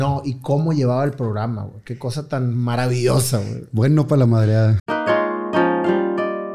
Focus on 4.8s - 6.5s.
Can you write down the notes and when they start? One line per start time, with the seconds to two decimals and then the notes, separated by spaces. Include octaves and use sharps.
4.88 A#3 D#4 B4
5.06 G#3 F4 C#5 D#5
5.53 F3 C#4 D#4 D#5
5.84 G3 F4 F5
6.18 D5 D#5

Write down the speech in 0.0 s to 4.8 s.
No, y cómo llevaba el programa, güey. Qué cosa tan maravillosa, güey. Bueno para la madreada.